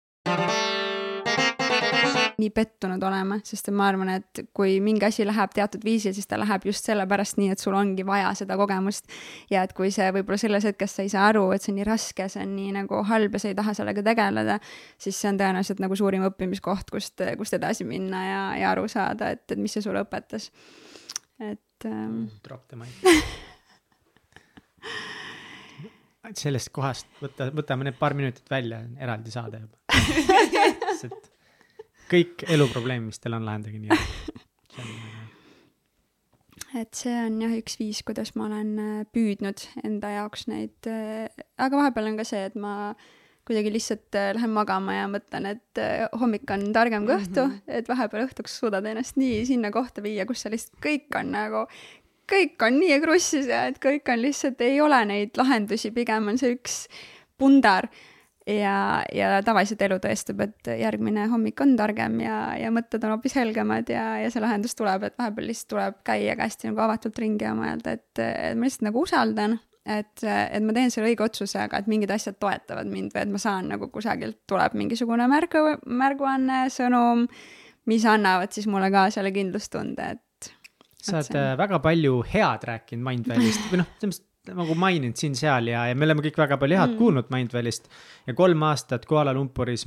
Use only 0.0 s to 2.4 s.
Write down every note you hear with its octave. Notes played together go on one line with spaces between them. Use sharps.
F3 G3
F3 G3
G3 A3
G#3 A#3
A#3 C4
A#3 C4
A3 B3
G#3 A#3
A#3 C4
B3 C#4
A3 B3